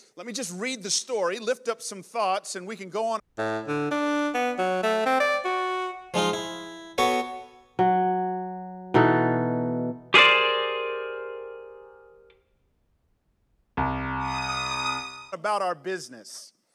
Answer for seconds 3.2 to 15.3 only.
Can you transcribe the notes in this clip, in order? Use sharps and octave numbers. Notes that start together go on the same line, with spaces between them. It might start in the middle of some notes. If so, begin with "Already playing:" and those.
A2
D3
D4
B3
F#3
A3
C4
D5
F#4
F3 G#3 D#4 F4
E4
B3 F#4 A4 B4 C#5
F#3
B2 E3 D#4 A4
G4 G#4 A#4 C5 D5
C2
D#6